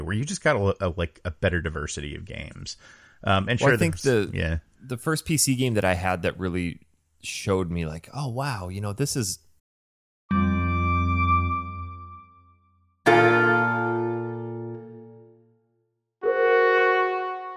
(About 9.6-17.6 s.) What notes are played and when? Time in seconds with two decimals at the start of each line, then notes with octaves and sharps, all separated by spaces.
10.31 F2 G3 D6
13.06 A#2 F4 A4
16.23 F#4 G#4 A#4 C5
16.78 C#6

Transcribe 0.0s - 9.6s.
where you just got a, a like a better diversity of games. Um, and well, sure, I think the yeah the first PC game that I had that really showed me like, oh wow, you know this is